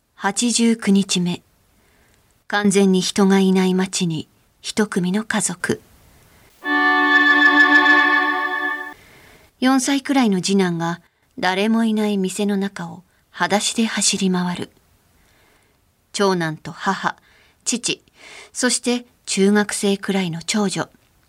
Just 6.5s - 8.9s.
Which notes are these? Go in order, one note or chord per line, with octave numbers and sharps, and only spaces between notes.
D4 F#4 A6